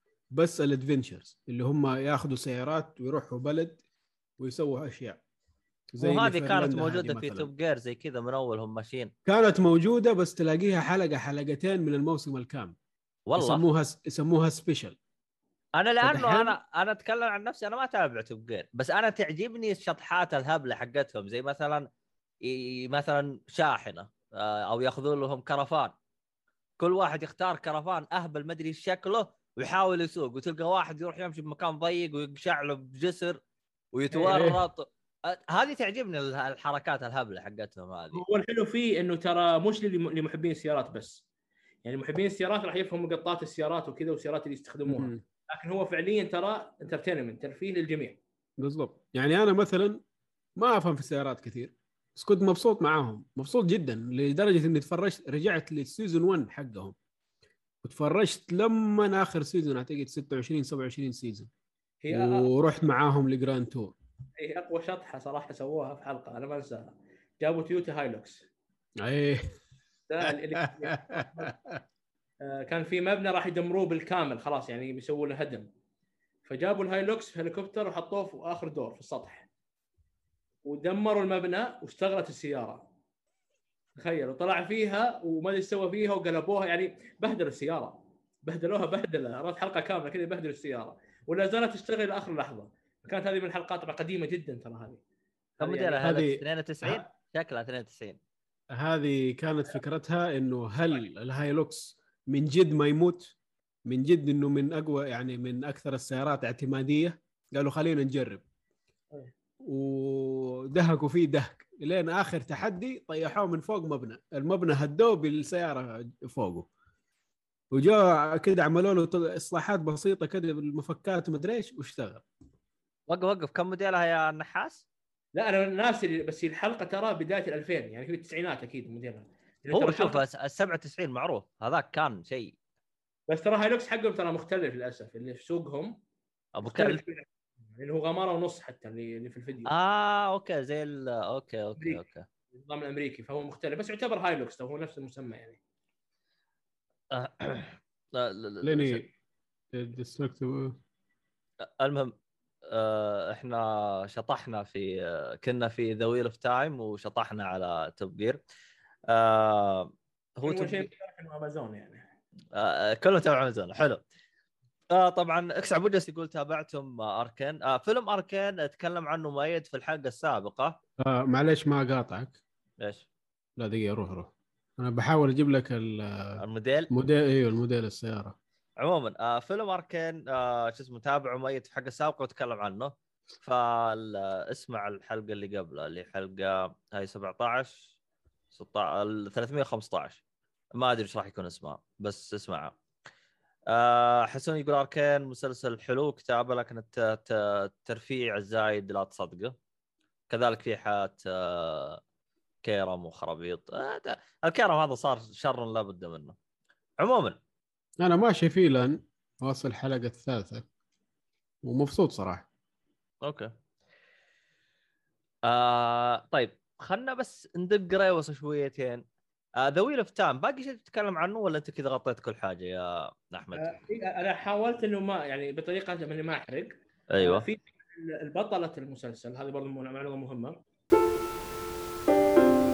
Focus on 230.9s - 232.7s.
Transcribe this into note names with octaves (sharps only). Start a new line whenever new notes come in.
F4 A4
D4 G4
C4 F4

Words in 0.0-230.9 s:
بس ال adventures اللي هم ياخذوا سيارات ويروحوا بلد ويسووا أشياء. اللي وهذه كانت موجودة في. Top Gear زي كذا من أول هم ماشيين. كانت موجودة بس تلاقيها حلقة حلقتين من الموسم الكامل. والله. يسموها يسموها سبيشل أنا لأنه أنا أنا أتكلم عن نفسي أنا ما تابع توب جير بس أنا تعجبني الشطحات الهبلة حقتهم زي مثلا مثلا شاحنة آه، أو يأخذون لهم كرفان. كل واحد يختار كرفان أهبل ما أدري إيش شكله ويحاول يسوق وتلقى واحد يروح يمشي بمكان ضيق ويقشع له بجسر ويتورط آه، هذه تعجبني ال- الحركات الهبلة حقتهم هذه. هو الحلو فيه إنه ترى مش للي- لمحبين السيارات بس. يعني محبين السيارات راح يفهموا قطات السيارات وكذا والسيارات اللي يستخدموها. مم. لكن هو فعليا ترى entertainment ترفيه للجميع. بالضبط. يعني أنا مثلا ما أفهم في السيارات كثير بس كنت مبسوط معاهم. مبسوط جدا لدرجة إني تفرجت رجعت لل season 1 حقهم. وتفرجت لما آخر season أعتقد 26 27 season هي ورحت معاهم ل Grand Tour. هي أقوى شطحة صراحة سووها في حلقة أنا ما أنساها. جابوا تويوتا هايلوكس إيه. ده آه، كان في مبنى راح يدمروه بالكامل خلاص يعني بيسووا له هدم. فجابوا الهايلوكس في هليكوبتر وحطوه في آخر دور في السطح. ودمروا المبنى واشتغلت السيارة. تخيل وطلع فيها وما أدري سوى فيها وقلبوها يعني بهدلوا السيارة. بهدلوها بهدله رات حلقة كاملة كذا بهدلوا السيارة. ولا زالت تشتغل لاخر لحظة. كانت هذه من الحلقات قديمة جدا ترى هذه. كم موديلها هذه- هذا 92 شكلها 92 هذه كانت فكرتها إنه هل الهايلوكس من جد ما يموت؟ من جد إنه من أقوى يعني من أكثر السيارات اعتمادية؟ قالوا خلينا نجرب. ودهكوا فيه دهك. لين آخر تحدي طيحوه من فوق مبنى. المبنى هدوه بالسيارة فوقه. وجاء كده عملوا له إصلاحات بسيطة كده بالمفكات ومدري إيش واشتغل. وقف وقف. كم موديلها يا النحاس؟ لا أنا ناسي بس الحلقة ترى بدايه ال 2000 يعني في التسعينات أكيد موديلها لأن هو شوف ال 97 معروف هذاك كان شيء بس ترى هايلوكس حقهم ترى مختلف للاسف اللي في سوقهم ابو مختلف كلب اللي هو غماره ونص حتى اللي اللي في الفيديو آه أوكي زي ال أوكي أوكي أمريكي. أوكي النظام الامريكي فهو مختلف بس يعتبر هايلوكس هو نفس المسمى يعني آه، لا- لا- لا- لاني distracted المهم آه، إحنا شطحنا في آه، كنا في The Wheel of Time وشطحنا على Top Gear آه هو أول Top شيء Gear امازون يعني. آه كله تبع امازون حلو. آه طبعا إكس عبود جالس يقول تابعتم آه Arcane. آه فيلم Arcane اتكلم عنه مؤيد في الحلقة السابقة. آه معليش ما اقاطعك إيش؟ لا دقيقة روح روح. أنا بحاول أجيب لك ال- الموديل؟ موديل إيوه الموديل السيارة. عموما آه فيلم Arcane آه شو اسمه تابعه مؤيد في حلقه سابقه وتكلم عنه. فاسمع الحلقة اللي قبلها اللي حلقة هاي 17 16 ال 315 ما أدري إيش راح يكون اسمها بس اسمعها. آه حسون يقول Arcane مسلسل حلو كتابه لكن الت- الت- الترفيع الزايد لا تصدقه. كذلك في آه كيرم وخرابيط. الكيرم هذا صار شر لا بد منه. عموما أنا ماشي فيه لأن واصل الحلقة الثالثة. ومبسوط صراحة. okay. آه طيب خلنا بس ندق reverse شويتين. The Wheel of Time باقي شيء تتكلم عنه ولا أنت كذا غطيت كل حاجة يا أحمد؟ آه، أنا حاولت إنه ما يعني بطريقة اني ما أحرق. أيوه. في البطلة المسلسل هذه برضه معلومة مهمة